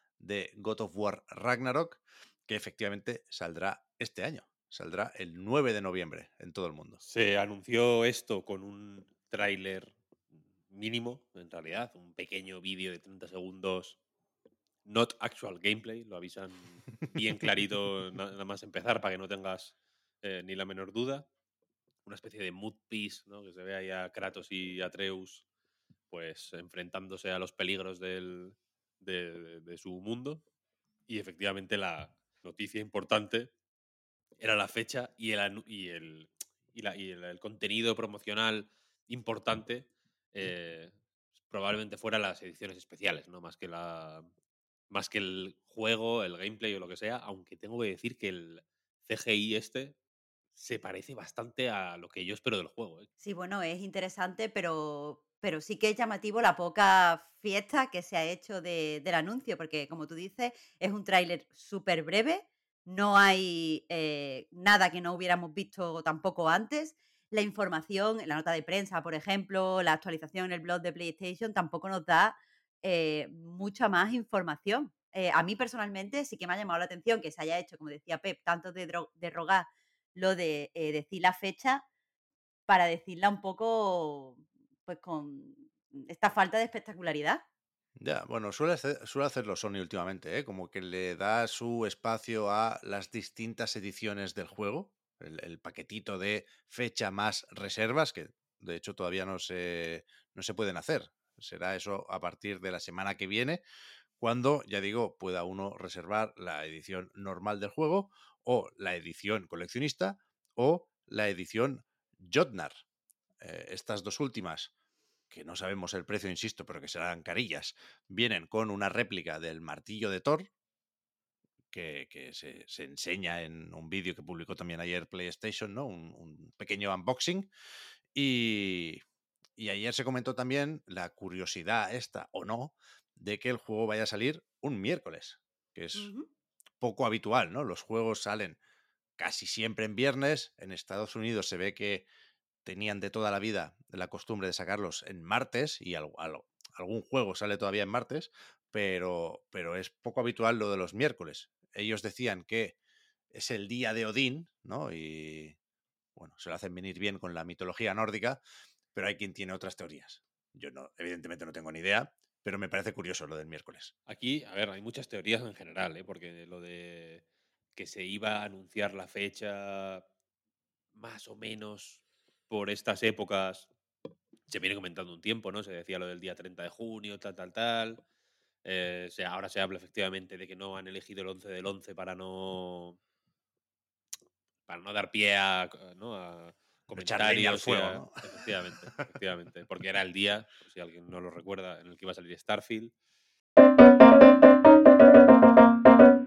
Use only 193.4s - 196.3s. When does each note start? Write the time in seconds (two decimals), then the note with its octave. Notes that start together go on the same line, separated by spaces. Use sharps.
193.57 C4 D4
193.78 B3 C#4
194.00 A#3 C4
194.12 C#4
194.21 C4 D4
194.42 C4 D4
194.65 C#4 D#4
194.85 C4 D4
195.00 B3 C#4
195.07 D4
195.14 B3 C#4
195.28 A#3 C4
195.42 A#3 C4
195.57 A#3 C4
195.85 A#3 C4
195.99 B3 C#4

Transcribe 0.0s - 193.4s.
de God of War Ragnarok, que efectivamente saldrá este año. Saldrá el 9 de noviembre en todo el mundo. Se anunció esto con un tráiler mínimo, en realidad, un pequeño vídeo de 30 segundos, not actual gameplay, lo avisan bien clarito na- nada más empezar para que no tengas eh, ni la menor duda. Una especie de mood piece, ¿no? que se ve ahí a Kratos y Atreus pues enfrentándose a los peligros del- de, de- de su mundo. Y efectivamente la noticia importante era la fecha y el, y el, y la- y el, el contenido promocional importante eh, probablemente fuera las ediciones especiales, ¿no? Más que la. Más que el juego, el gameplay o lo que sea, aunque tengo que decir que el CGI este se parece bastante a lo que yo espero del juego. ¿eh? Sí, bueno, es interesante, pero, pero sí que es llamativo la poca fiesta que se ha hecho de- del anuncio, porque como tú dices, es un tráiler súper breve, no hay eh, nada que no hubiéramos visto tampoco antes. La información, la nota de prensa, por ejemplo, la actualización en el blog de PlayStation tampoco nos da eh, mucha más información. Eh, a mí personalmente sí que me ha llamado la atención que se haya hecho, como decía Pep, tanto de, rogar lo de decir la fecha para decirla un poco, pues con esta falta de espectacularidad. Ya, bueno, suele, hacer- suele hacerlo Sony últimamente, ¿eh? como que le da su espacio a las distintas ediciones del juego. el, paquetito de fecha más reservas, que de hecho todavía no se, no se pueden hacer. Será eso a partir de la semana que viene, cuando, ya digo, pueda uno reservar la edición normal del juego o la edición coleccionista o la edición Jotnar. Eh, estas dos últimas, que no sabemos el precio, insisto, pero que serán carillas, vienen con una réplica del martillo de Thor, que, se, enseña en un vídeo que publicó también ayer PlayStation, ¿no? Un, pequeño unboxing. Y, y, ayer se comentó también la curiosidad esta, o no, de que el juego vaya a salir un miércoles, que es poco habitual, ¿no? Los juegos salen casi siempre en viernes. En Estados Unidos se ve que tenían de toda la vida la costumbre de sacarlos en martes y algo, algún juego sale todavía en martes, pero, pero es poco habitual lo de los miércoles ellos decían que es el día de Odín, ¿no? Y bueno, se lo hacen venir bien con la mitología nórdica, pero hay quien tiene otras teorías. Yo no, evidentemente no tengo ni idea, pero me parece curioso lo del miércoles. Aquí, a ver, hay muchas teorías en general, ¿eh? porque lo de que se iba a anunciar la fecha más o menos por estas épocas se viene comentando un tiempo, ¿no? Se decía lo del día 30 de junio, tal, tal, tal. Eh, ahora se habla efectivamente de que no han elegido el 11 del 11 para no para no dar pie a, ¿no? a comentarios. fuego, Efectivamente, efectivamente. Porque era el día, si alguien no lo recuerda, en el que iba a salir Starfield.